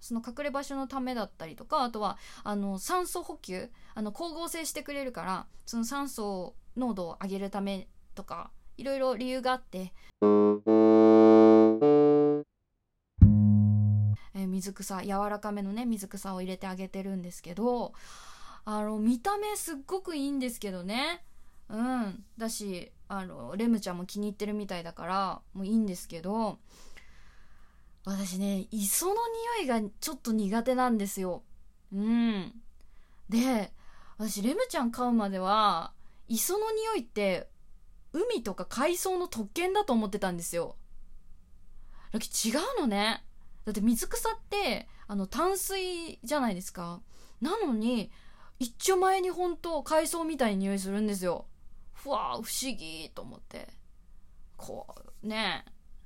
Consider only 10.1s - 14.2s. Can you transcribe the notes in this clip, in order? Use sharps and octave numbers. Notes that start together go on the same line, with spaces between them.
G#2
A2
D3
G#2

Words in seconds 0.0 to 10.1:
その隠れ場所のためだったりとか、あとは、あの、酸素補給、あの、光合成してくれるから、その酸素濃度を上げるためとか、いろいろ理由があって、